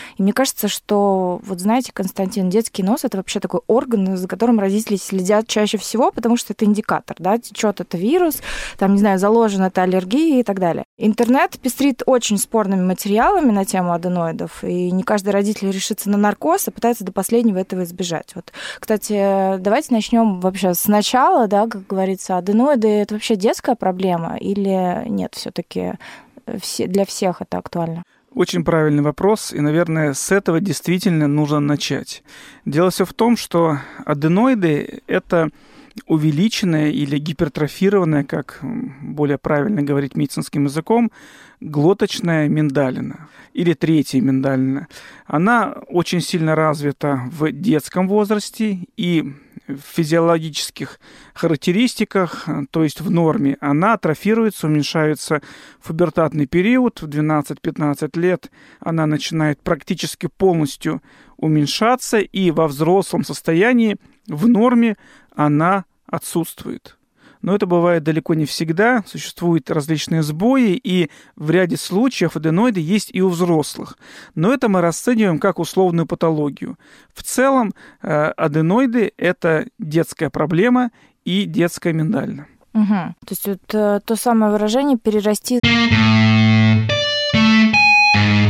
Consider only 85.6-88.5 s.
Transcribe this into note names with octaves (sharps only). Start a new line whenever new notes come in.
A#3
A2
D5
A3
G#5
G#2